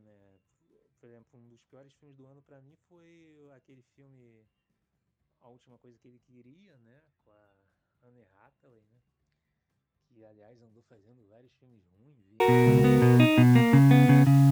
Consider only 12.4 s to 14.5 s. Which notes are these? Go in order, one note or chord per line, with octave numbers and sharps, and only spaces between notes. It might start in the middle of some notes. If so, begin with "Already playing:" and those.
Already playing: F#4 A#4
B2
C#2
B3
B2
D#4
B2
A#3
C#3
B3
C#3
C#3